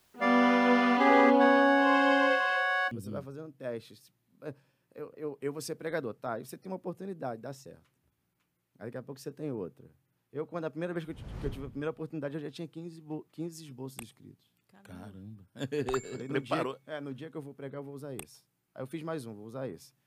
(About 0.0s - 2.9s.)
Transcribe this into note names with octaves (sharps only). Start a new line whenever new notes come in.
G3 B3 D5 F5
C#4 G4 G#4
C#5 F#5
C5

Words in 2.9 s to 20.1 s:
Você Uhum. vai fazendo testes. É, Eu, eu, eu vou ser pregador, tá? E você tem uma oportunidade, dá certo. Aí daqui a pouco você tem outra. Eu, quando a primeira vez que eu, tive- que eu tive a primeira oportunidade, eu já tinha 15, bo- 15 esboços escritos. caramba. Caramba. Aí, no, Preparou. dia, é, no dia que eu vou pregar, eu vou usar esse. Aí eu fiz mais um, vou usar esse.